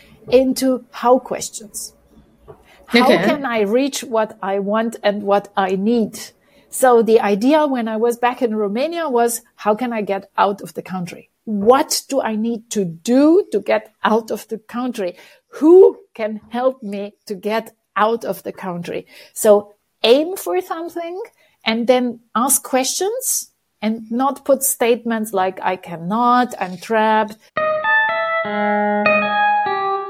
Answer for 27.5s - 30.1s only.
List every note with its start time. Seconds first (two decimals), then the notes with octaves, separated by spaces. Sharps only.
27.57 D#5
27.84 A5
28.09 E5
28.45 G#3
29.06 D#5
29.22 G#5
29.66 G4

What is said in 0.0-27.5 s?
into how questions. How Okay. can I reach what I want and what I need? So the idea when I was back in Romania was, how can I get out of the country? What do I need to do to get out of the country? Who can help me to get out of the country? So aim for something and then ask questions and not put statements like, I cannot, I'm trapped.